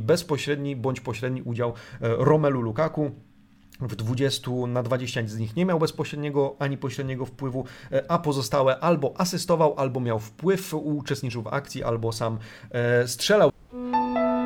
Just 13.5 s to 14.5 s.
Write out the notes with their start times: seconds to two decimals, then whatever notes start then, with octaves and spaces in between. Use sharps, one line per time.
13.72 B3
13.93 A5
14.16 E5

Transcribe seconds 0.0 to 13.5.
bezpośredni bądź pośredni udział Romelu Lukaku w 20 na 20 z nich nie miał bezpośredniego ani pośredniego wpływu, e, a pozostałe albo asystował, albo miał wpływ, uczestniczył w akcji, albo sam e, strzelał.